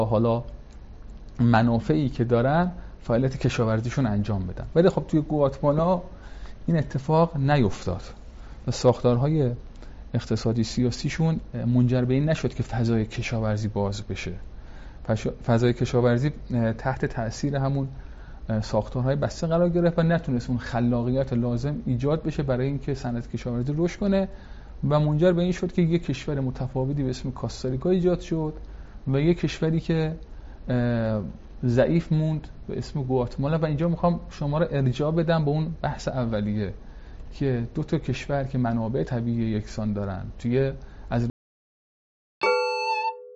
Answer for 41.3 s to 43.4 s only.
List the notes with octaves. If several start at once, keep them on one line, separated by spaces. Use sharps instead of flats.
G#4 B4 A5